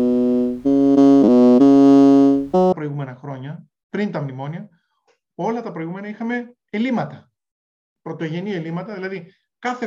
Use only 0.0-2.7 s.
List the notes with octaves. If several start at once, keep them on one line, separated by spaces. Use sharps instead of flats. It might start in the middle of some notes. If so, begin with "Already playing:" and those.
Already playing: B2
C#3
C#3
G#2
B2
C#3
F#3